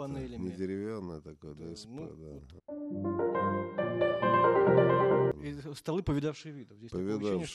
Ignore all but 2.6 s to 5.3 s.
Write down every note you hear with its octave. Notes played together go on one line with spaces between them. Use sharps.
D4
G2 F3
F4
A#4
G2 F3 C5
A#2 F3 D5
D5
A#2 F3 C5
C5
A#4
G4
F2 C3 F3 A#4
D5
C5
G4
C3 F3 A#4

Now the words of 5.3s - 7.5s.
вот, и столы повидавшие видов. Здесь такое ощущение, Повидавшие